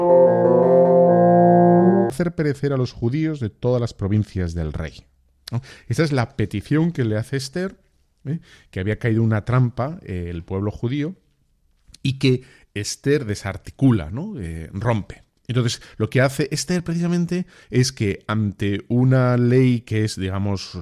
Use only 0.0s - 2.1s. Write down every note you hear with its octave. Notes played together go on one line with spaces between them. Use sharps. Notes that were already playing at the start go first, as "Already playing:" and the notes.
Already playing: F3
C3
A#2
B2
C3
C3
A#2
F#3
G3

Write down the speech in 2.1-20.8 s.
hacer perecer a los judíos de todas las provincias del rey. Esa es la petición que le hace Esther, ¿eh? que había caído una trampa eh, el pueblo judío y que Esther desarticula, ¿no? Eh, rompe. Entonces, lo que hace Esther precisamente es que ante una ley que es, digamos,